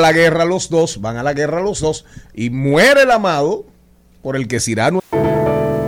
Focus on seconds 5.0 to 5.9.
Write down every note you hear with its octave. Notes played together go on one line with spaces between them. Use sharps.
E1 D2 D3 B3 E4 A4
E4 A4
E4 A4
A4 D5